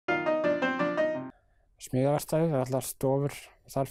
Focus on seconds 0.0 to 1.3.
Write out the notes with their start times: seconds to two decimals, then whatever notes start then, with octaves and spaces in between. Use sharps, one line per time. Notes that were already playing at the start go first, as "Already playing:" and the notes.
0.08 D#3 F4 F5
0.26 D#4 D#5
0.44 F3 D4 D5
0.62 C4 C5
0.79 F3 D4 D5
0.97 D#4 D#5
1.15 C3